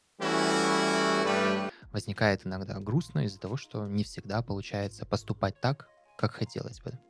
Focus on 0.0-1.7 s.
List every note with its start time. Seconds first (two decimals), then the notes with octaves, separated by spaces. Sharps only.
0.20 E3 G3 A3 C#4 E4 F#4
1.25 G2 G3 A3 B4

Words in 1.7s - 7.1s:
возникает иногда грустно из-за того, что не всегда получается поступать так, как хотелось бы,